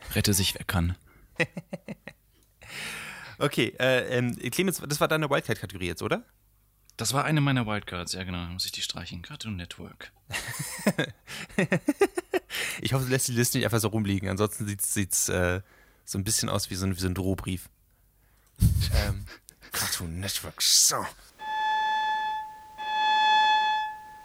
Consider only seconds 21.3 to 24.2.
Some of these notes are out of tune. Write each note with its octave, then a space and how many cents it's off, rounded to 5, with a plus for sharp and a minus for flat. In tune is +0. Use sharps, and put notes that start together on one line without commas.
A5 -30
A5 -40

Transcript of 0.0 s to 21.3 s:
Rette sich, wer kann. Okay, äh, ähm, Clemens, das war deine Wildcard-Kategorie jetzt, oder? Das war eine meiner Wildcards, ja genau. Muss ich die streichen. Cartoon Network. Ich hoffe, du lässt die Liste nicht einfach so rumliegen. Ansonsten sieht es äh, so ein bisschen aus wie so ein, wie so ein Drohbrief. ähm, Cartoon Network, so,